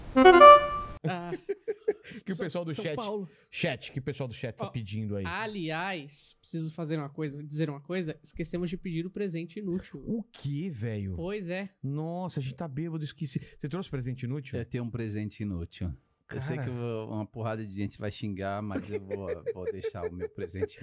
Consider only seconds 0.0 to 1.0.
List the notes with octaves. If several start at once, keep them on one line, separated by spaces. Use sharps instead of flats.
C4
F#4
F4
D5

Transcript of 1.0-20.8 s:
Ah, Que o pessoal do São chat. Paulo. Chat, que o pessoal do chat tá Ó, pedindo aí. Aliás, preciso fazer uma coisa, dizer uma coisa. Esquecemos de pedir o presente inútil. O que, velho? Pois é. Nossa, a gente tá bêbado, esqueci. Você trouxe presente inútil? Eu tenho um presente inútil. Eu sei Cara. que uma porrada de gente vai xingar, mas eu vou, vou deixar o meu presente